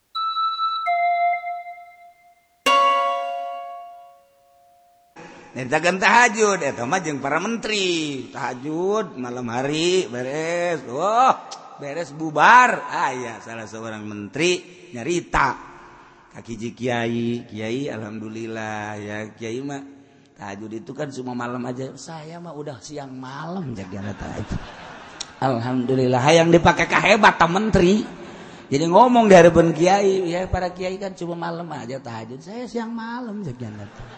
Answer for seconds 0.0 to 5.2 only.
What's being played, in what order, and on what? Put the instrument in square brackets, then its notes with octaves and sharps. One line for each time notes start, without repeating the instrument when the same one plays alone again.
[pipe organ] E6
F5
[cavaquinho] C#5 F5 B5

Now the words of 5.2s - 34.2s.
Nyaritakeun tahajud eta mah jeung para menteri. Tahajud malam hari beres. Oh, beres bubar. Ah ya, salah seorang menteri nyarita kaki kiai kiai alhamdulillah ya kiai mah tahajud itu kan semua malam aja saya mah udah siang malam jaga tahajud alhamdulillah yang dipakai kehebat menteri jadi ngomong di hadapan kiai ya para kiai kan cuma malam aja tahajud. Saya siang malam jaga